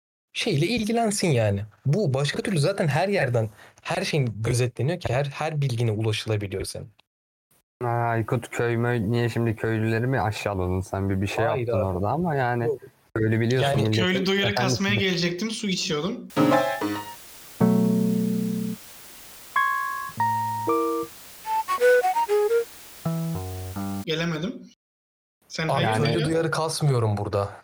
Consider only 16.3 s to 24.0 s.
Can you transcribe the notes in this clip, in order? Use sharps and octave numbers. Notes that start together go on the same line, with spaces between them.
E2 A#2 C#3 C4 D4 D#4
C5 C#5 E5 G5 G#5 A6
G#2
A#5
B2 F#3 A3
C6 C#6 G#6
A2 A#5
E4 A#4 D6
A5
C#6
B4
F#5
A#5
G#4
A#4
E3
F#2
G2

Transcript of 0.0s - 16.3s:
şeyle ilgilensin yani. Bu başka türlü zaten her yerden her şeyin gözetleniyor ki her her bilgine ulaşılabiliyor senin. Ha, Aykut köy mü? Niye şimdi köylüleri mi aşağıladın sen bir bir şey Hayır yaptın abi. orada ama yani Yok. köylü biliyorsun. Yani Köylü duyarı kasmaya gelecektim. Su içiyordum.